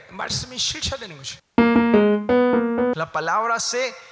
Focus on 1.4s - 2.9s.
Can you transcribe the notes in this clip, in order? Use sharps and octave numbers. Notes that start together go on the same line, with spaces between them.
A#3
A#3
G#3
B3
A#3
B3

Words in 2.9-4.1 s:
La palabra se